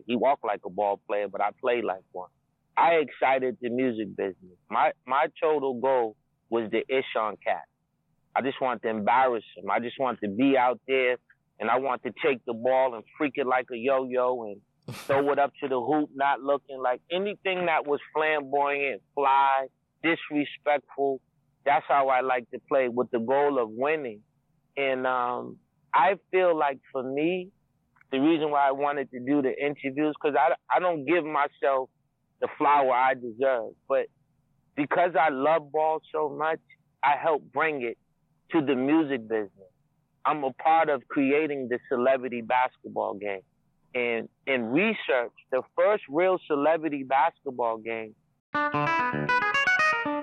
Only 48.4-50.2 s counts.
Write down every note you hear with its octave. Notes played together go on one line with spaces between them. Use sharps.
D4
D3
E4
B3
D2
B4
G#4
C#5
F#5
D#5
A#4
D4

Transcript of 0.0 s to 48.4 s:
He walk like a ball player, but I play like one. I excited the music business. My my total goal was the Eshon cat. I just want to embarrass him. I just want to be out there and I want to take the ball and freak it like a yo-yo and throw it up to the hoop, not looking like anything that was flamboyant, fly, disrespectful. That's how I like to play with the goal of winning. And, um, I feel like for me, the reason why I wanted to do the interviews, cause I, I don't give myself the flower I deserve, but because I love ball so much, I help bring it to the music business. I'm a part of creating the celebrity basketball game. And in research, the first real celebrity basketball game